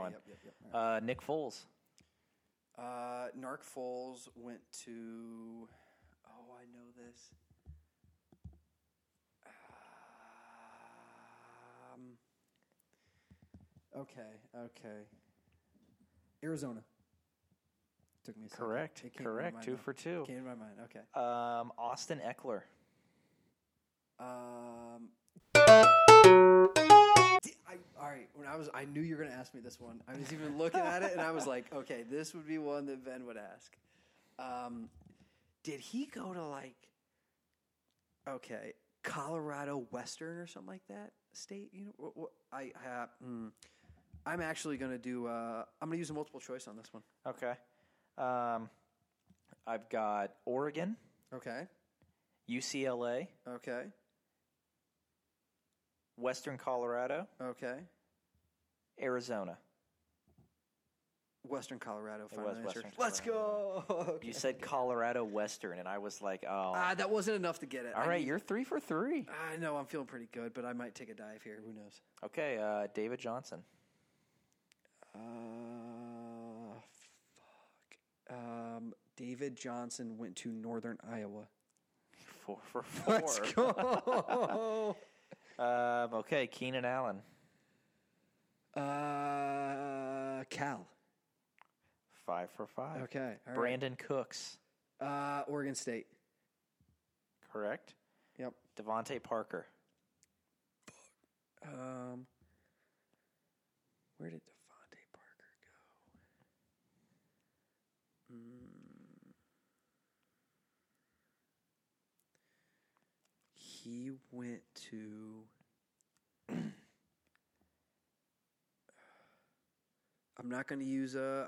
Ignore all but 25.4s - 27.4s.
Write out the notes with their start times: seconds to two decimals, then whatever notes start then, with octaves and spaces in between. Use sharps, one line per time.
25.55 D4
25.67 A3
25.83 E5
26.08 A4
26.24 F#3
26.76 D#4
26.90 G#4
27.16 F#4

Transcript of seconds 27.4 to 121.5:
I, all right. When I was, I knew you were going to ask me this one. I was even looking at it, and I was like, okay, this would be one that Ben would ask. Um, did he go to like, okay, Colorado Western or something like that state? You know, I, I mm, I'm actually going to do. Uh, I'm going to use a multiple choice on this one. Okay. Um, I've got Oregon, Okay. UCLA, Okay. Western Colorado, Okay. Arizona. Western Colorado. was Final answer. Western Let's go. Okay. You said Colorado Western, and I was like, oh. Ah, that wasn't enough to get it. All I right, need- you're three for three. I know I'm feeling pretty good, but I might take a dive here. Who knows? Okay, uh, David Johnson. Uh, fuck. Um, David Johnson went to Northern Iowa. Four for four. Let's go. Um, okay, Keenan Allen. uh, Cal. Five for five. Okay. Brandin Cooks, Uh, Oregon State. correct? Yep. DeVante Parker. Um, where did DeVante Parker go? Mm. He went to. I'm not going to use a.